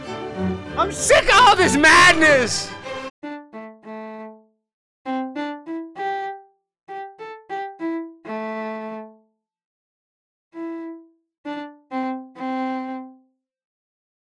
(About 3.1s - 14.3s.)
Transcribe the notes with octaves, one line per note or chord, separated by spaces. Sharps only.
D4
A3
A3
C4
D4
E4
G4
G4
A4
G4
E4
A3
E4
D4
C4
C4